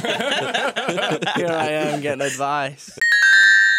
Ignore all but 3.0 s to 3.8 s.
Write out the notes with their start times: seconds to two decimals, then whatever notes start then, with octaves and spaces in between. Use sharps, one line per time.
3.01 A#6
3.12 G#6
3.22 G6
3.33 A6
3.43 A6